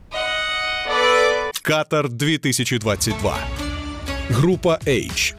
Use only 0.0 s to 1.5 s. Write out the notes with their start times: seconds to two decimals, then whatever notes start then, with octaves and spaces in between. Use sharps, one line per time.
0.12 D#5 F#5
0.87 B3 A4 B4 D5